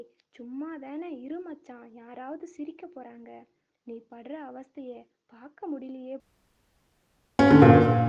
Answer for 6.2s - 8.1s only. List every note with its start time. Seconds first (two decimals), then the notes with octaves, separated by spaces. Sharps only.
7.39 C#4
7.50 D3
7.62 A#2